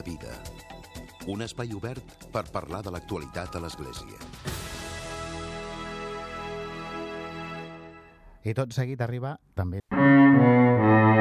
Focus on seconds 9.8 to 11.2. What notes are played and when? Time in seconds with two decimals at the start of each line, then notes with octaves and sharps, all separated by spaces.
9.93 C#3
10.37 B2
10.81 A2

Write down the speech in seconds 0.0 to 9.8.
Vida un espai obert per parlar de l'actualitat a l'Església. I tot seguit arriba també